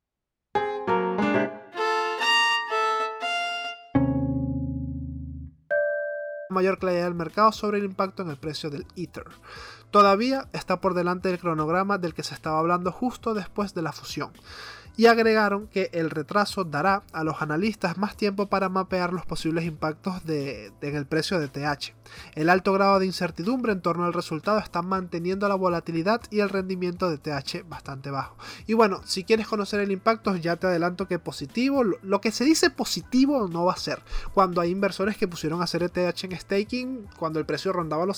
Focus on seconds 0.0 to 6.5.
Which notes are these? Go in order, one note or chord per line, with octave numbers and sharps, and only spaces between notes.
C4 G#4
F#3 A#3 A4 A#4
G#3 D4
C3 E4 G4
F4 A4
A#5 D6
A4 E5
F5
D#2 C3 C#4
D5 E5 G6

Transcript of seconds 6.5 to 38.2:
mayor claridad del mercado sobre el impacto en el precio del Ether. Todavía está por delante del cronograma del que se estaba hablando justo después de la fusión y agregaron que el retraso dará a los analistas más tiempo para mapear los posibles impactos de, en el precio de TH. El alto grado de incertidumbre en torno al resultado está manteniendo la volatilidad y el rendimiento de TH bastante bajo. Y bueno, si quieres conocer el impacto, ya te adelanto que positivo, lo que se dice positivo no va a ser. Cuando hay inversores que pusieron a hacer ETH en staking cuando el precio rondaba los